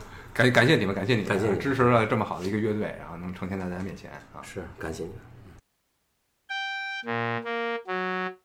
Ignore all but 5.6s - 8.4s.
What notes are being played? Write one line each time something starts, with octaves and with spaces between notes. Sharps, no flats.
G5
A#2
A#3
F#3